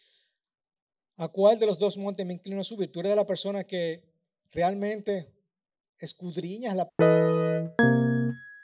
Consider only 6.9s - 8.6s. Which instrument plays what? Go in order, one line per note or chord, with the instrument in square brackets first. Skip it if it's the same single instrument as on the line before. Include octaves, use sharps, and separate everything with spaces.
[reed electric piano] E3 [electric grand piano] A4 B4 D#5
[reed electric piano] C3 A#3 [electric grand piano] G#6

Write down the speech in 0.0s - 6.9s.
¿A cuál de los dos montes me inclino a subir? Tú eres la persona que realmente escudriñas la